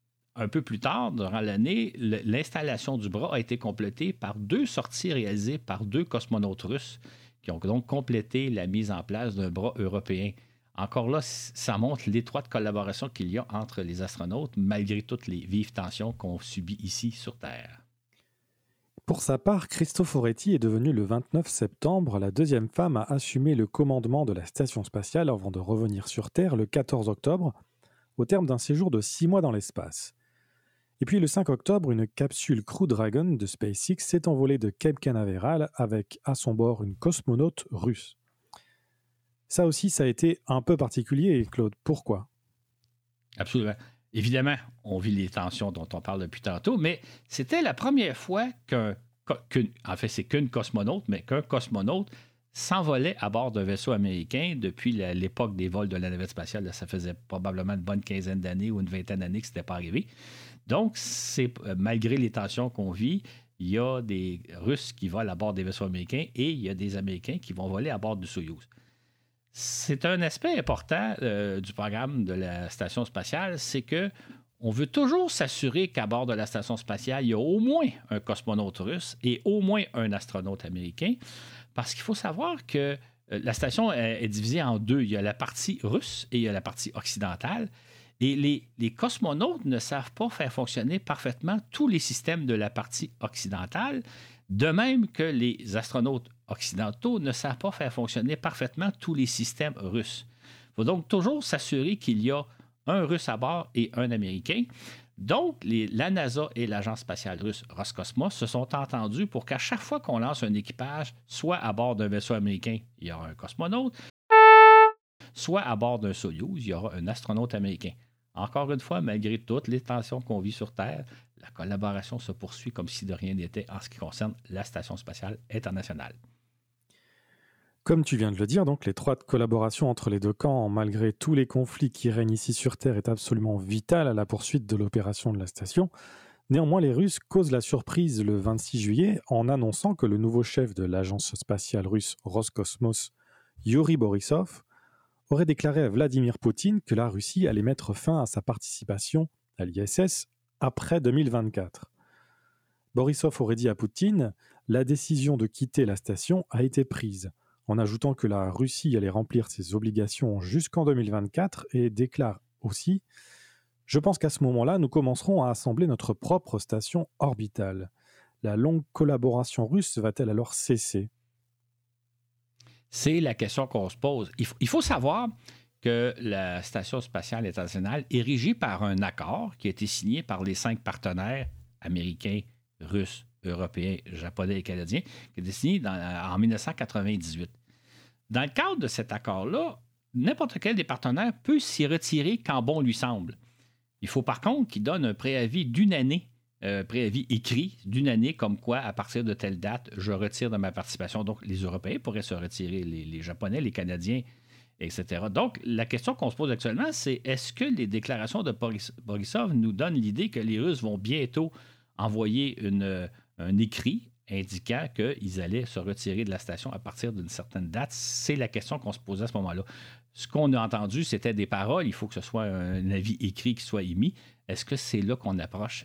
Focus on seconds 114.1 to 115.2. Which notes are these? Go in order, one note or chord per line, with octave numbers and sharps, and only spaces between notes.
A4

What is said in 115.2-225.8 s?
soit à bord d'un Soyuz, il y aura un astronaute américain. Encore une fois, malgré toutes les tensions qu'on vit sur Terre, la collaboration se poursuit comme si de rien n'était en ce qui concerne la Station spatiale internationale. Comme tu viens de le dire, donc l'étroite collaboration entre les deux camps, malgré tous les conflits qui règnent ici sur Terre, est absolument vitale à la poursuite de l'opération de la station. Néanmoins, les Russes causent la surprise le 26 juillet en annonçant que le nouveau chef de l'agence spatiale russe Roscosmos, Yuri Borisov, aurait déclaré à Vladimir Poutine que la Russie allait mettre fin à sa participation à l'ISS après 2024. Borisov aurait dit à Poutine La décision de quitter la station a été prise en ajoutant que la Russie allait remplir ses obligations jusqu'en 2024 et déclare aussi Je pense qu'à ce moment-là, nous commencerons à assembler notre propre station orbitale. La longue collaboration russe va-t-elle alors cesser? C'est la question qu'on se pose. Il faut, savoir que la Station spatiale internationale est régie par un accord qui a été signé par les cinq partenaires américains, russes, européens, japonais et canadiens, qui a été signé en 1998. Dans le cadre de cet accord-là, n'importe quel des partenaires peut s'y retirer quand bon lui semble. Il faut par contre qu'il donne un préavis d'une année, euh, préavis écrit d'une année, comme quoi, à partir de telle date, je retire de ma participation. Donc, les Européens pourraient se retirer, les, Japonais, les Canadiens, etc. Donc, la question qu'on se pose actuellement, c'est est-ce que les déclarations de Borisov nous donnent l'idée que les Russes vont bientôt envoyer un écrit indiquant qu'ils allaient se retirer de la station à partir d'une certaine date? C'est la question qu'on se posait à ce moment-là. Ce qu'on a entendu, c'était des paroles. Il faut que ce soit un avis écrit qui soit émis. Est-ce que c'est là qu'on approche?